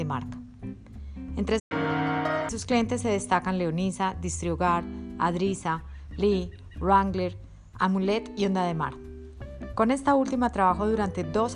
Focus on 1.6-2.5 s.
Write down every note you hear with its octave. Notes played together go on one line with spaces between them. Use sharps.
G#1 F#2 D#3 A#3
F#5
F#5
D#5